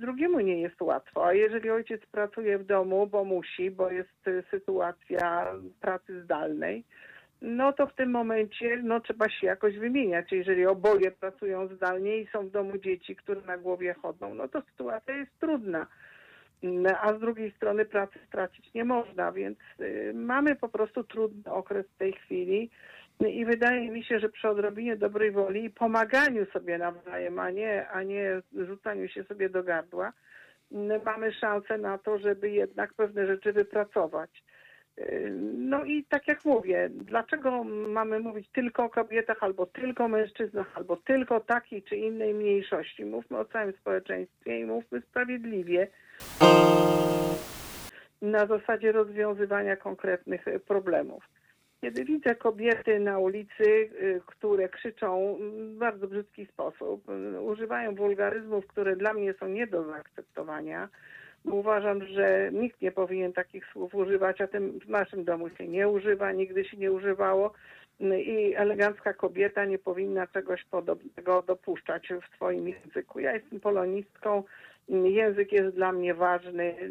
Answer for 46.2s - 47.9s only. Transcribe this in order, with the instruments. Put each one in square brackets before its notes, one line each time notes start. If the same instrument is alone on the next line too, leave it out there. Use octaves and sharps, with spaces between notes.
[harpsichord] D#3 F3 C5